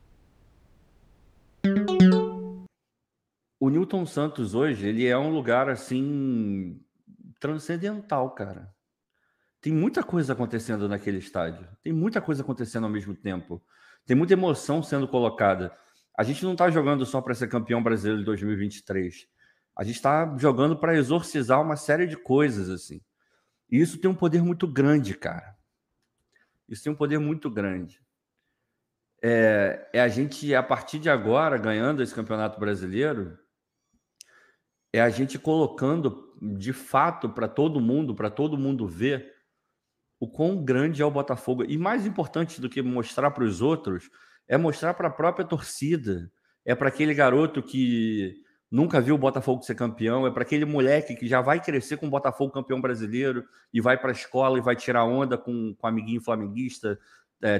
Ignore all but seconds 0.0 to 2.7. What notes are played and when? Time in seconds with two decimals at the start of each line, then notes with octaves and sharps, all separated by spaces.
1.64 G3
1.76 G#3
1.88 F#4
2.00 F#3
2.12 A4